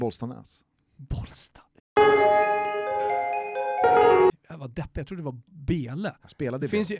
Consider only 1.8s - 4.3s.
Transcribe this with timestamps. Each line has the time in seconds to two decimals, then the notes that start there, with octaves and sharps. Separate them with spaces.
1.96 G#4 C#6
2.19 D#5
2.42 G#5
2.65 G#4
2.87 C5
3.10 F5
3.33 G#5
3.55 C5
3.78 F#5
3.84 A#4
3.97 G#4 A#5
4.10 F#4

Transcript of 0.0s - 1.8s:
Bollstanäs. Bollstad.